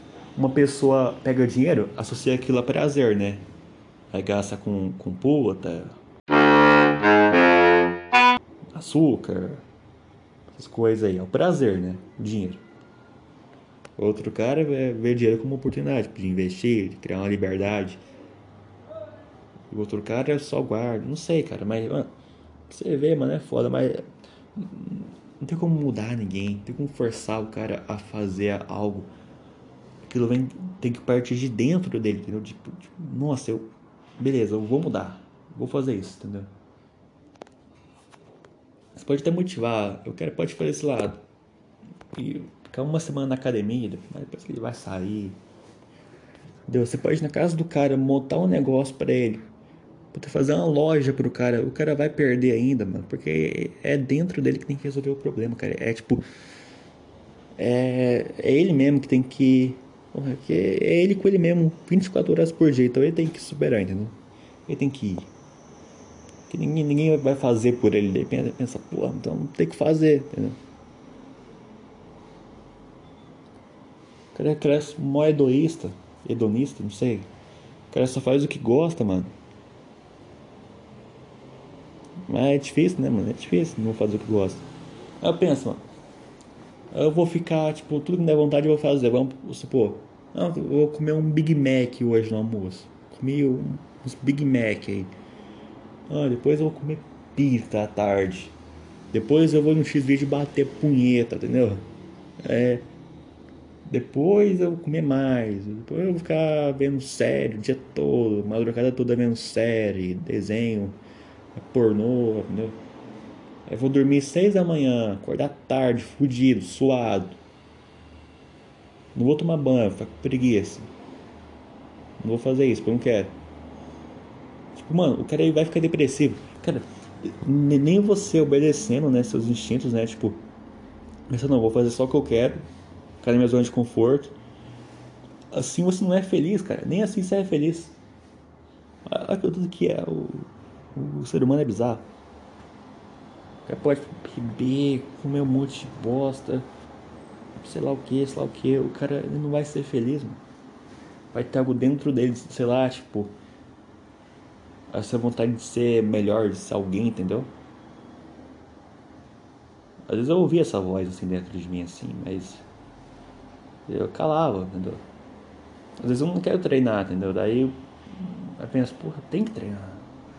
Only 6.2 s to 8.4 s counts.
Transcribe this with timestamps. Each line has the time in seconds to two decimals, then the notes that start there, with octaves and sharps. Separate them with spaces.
6.31 D2
7.01 G#2
7.32 F2
8.13 B3